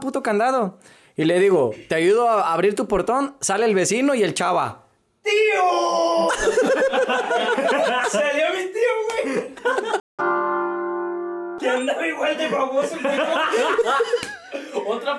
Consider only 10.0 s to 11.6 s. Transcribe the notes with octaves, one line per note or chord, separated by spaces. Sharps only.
G3 D4 F4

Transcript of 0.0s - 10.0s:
puto candado. Y le digo, te ayudo a abrir tu portón, sale el vecino y el chava. ¡Tío! Salió mi tío, güey.